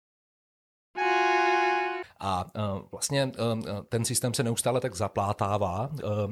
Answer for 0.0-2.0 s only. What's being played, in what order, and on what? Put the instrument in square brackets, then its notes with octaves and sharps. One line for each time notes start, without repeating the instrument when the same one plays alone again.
[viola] F4 F#4 [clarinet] G#5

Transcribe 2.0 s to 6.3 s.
A e, vlastně e, ten systém se neustále tak zaplátává e,